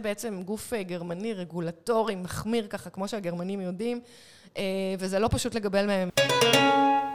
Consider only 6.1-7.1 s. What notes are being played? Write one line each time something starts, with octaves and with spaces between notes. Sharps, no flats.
C#4
B4
A#3
C#4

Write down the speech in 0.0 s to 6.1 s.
בעצם גוף גרמני רגולטורי, מחמיר ככה, כמו שהגרמנים יודעים, וזה לא פשוט לקבל מהם